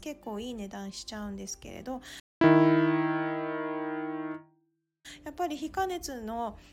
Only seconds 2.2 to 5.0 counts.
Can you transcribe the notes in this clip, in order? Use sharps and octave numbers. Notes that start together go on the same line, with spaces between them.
D#3 E4